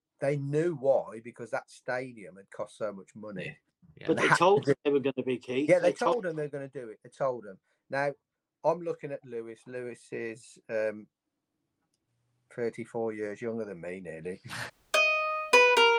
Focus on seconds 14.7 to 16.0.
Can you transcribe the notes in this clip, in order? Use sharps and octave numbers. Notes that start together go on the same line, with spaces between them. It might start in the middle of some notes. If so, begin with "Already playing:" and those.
D#5
B4
A#4